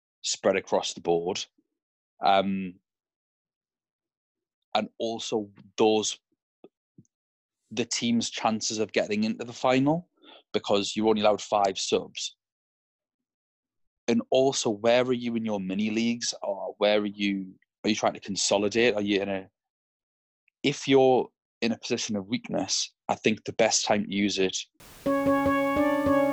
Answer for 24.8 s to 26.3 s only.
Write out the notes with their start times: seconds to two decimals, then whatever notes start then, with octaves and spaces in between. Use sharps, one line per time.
25.06 C#4 C#5
25.26 C#4 C#5
25.46 C#4 C#5
25.76 D4 D5
26.06 C#4 C#5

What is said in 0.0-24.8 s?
spread across the board? Um, and also those the team's chances of getting into the final because you're only allowed five subs. And also, where are you in your mini leagues, or where are you? Are you trying to consolidate? Are you in a? If you're in a position of weakness, I think the best time to use it